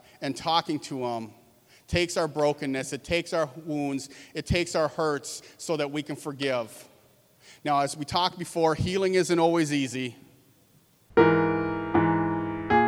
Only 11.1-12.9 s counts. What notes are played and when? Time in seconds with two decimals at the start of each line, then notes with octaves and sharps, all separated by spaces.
11.17 G#2 E3 A#4
11.94 G#2 E3
12.70 A#2 G#4